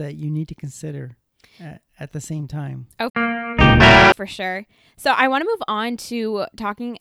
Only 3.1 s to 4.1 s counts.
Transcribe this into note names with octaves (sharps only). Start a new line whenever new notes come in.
A#3
D1 C#2 A#2 D#4 G4
F#3 G3 A3 E4 A#4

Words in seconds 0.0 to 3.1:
that you need to consider at, the same time. Oh,